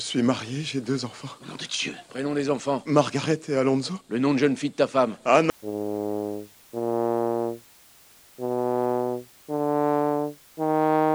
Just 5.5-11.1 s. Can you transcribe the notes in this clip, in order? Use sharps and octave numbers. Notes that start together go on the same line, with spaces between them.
G#2
A#2
B2
D3
D#3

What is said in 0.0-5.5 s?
suis marié, j'ai deux enfants. Nom de Dieu. Prénom des enfants. Margaret et Alonso. Le nom de jeune fille de ta femme. Ann